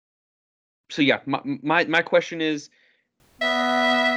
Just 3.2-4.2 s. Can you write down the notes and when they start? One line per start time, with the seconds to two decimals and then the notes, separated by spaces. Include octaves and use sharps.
3.42 B3 E5